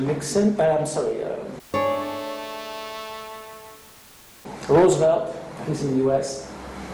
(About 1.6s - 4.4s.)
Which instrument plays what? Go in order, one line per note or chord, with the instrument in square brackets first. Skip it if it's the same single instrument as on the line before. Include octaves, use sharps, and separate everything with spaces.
[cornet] A3 [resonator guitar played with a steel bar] D4 G#4 [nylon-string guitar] C#5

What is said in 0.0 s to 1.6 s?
Nixon, uh, I'm sorry, uh,